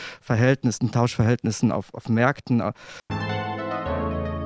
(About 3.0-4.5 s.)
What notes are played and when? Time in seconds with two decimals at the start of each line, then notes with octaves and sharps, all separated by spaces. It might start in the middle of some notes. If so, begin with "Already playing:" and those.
3.10 G#2 E3 A3 C4 A5
3.20 C6
3.29 F#5 A5
3.58 E5
3.71 D#5
3.86 E2 C#3 E3 A3 C#5
4.11 D#5
4.25 D#5